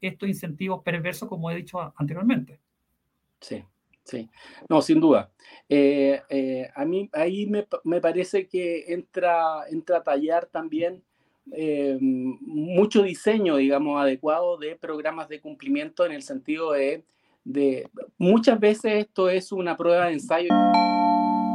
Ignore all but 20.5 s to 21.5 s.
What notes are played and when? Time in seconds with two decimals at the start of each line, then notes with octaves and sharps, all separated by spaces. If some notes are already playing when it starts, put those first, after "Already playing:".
Already playing: G3 A#3 D4 F5
20.74 A5